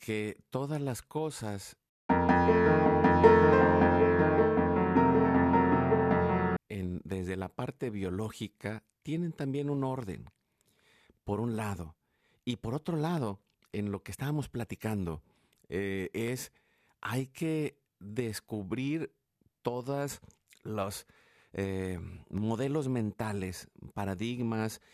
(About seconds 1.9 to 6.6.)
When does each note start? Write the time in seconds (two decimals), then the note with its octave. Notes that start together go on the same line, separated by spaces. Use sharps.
2.09 F2 A#4
2.29 F2
2.48 A3
2.66 D#3
2.86 F2
3.04 F2
3.23 A3 A#4
3.42 D#3
3.53 C5
3.61 F2
3.81 F2
4.00 A3
4.19 D#3
4.38 A3
4.57 F2
4.76 F#3
4.96 C3 A#4
5.15 A3
5.25 A4
5.34 F2
5.53 F#3 A#4
5.72 C3
5.91 A3
6.11 F2
6.29 F#3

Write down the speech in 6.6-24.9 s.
en, desde la parte biológica tienen también un orden, por un lado, y por otro lado, en lo que estábamos platicando, eh, es hay que descubrir todas las eh, modelos mentales, paradigmas,